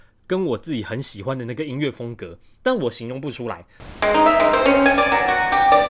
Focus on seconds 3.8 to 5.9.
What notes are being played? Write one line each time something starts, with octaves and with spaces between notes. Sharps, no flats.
G#3
D#4
E5
G#3
C5
C#4
G#5
D5
F#3
F#4
G4
D5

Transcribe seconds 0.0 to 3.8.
跟我自己很喜欢的那个音乐风格，但我形容不出来，